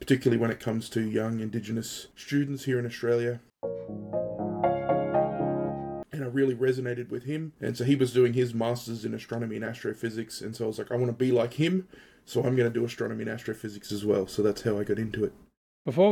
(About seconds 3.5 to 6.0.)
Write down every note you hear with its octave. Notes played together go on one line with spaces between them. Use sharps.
A#1 A#4 C#5
G#2 F3
A#1 C5 D#5
G#2 F3
C#2 C#5 F5
C#3 F3 G#3 D#4 C#5 F5
C#2 D#5 G5
C#3 F3 G#3 D#4
C#2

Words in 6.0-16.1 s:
And I really resonated with him. And so he was doing his master's in astronomy and astrophysics. And so I was like, I want to be like him. So I'm going to do astronomy and astrophysics as well. So that's how I got into it. Before